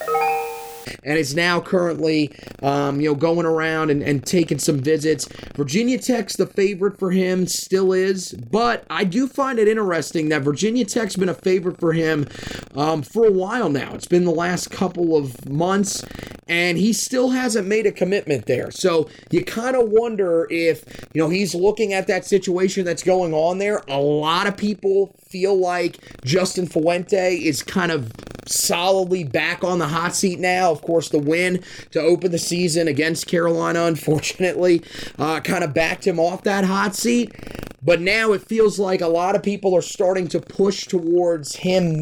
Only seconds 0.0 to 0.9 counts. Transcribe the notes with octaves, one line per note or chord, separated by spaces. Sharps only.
E5
A#4
G5
A5
A#5